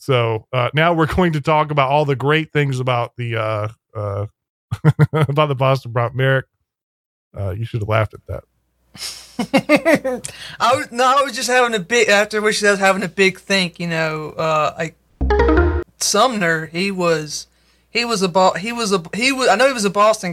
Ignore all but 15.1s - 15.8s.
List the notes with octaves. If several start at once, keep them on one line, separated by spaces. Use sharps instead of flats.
C2
G#4
C2 A#4
D#4
D#2 F4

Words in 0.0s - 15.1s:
So uh, now we're going to talk about all the great things about the uh, uh, about the Boston Brown Merrick. Uh, you should have laughed at that. I was no, I was just having a big after which I was having a big think. You know, I